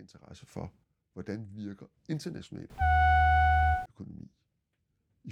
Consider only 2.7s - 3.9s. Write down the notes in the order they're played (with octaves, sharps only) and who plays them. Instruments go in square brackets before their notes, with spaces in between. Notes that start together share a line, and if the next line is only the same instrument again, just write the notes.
[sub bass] D#2 [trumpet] F#5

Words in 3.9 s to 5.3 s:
økonomi i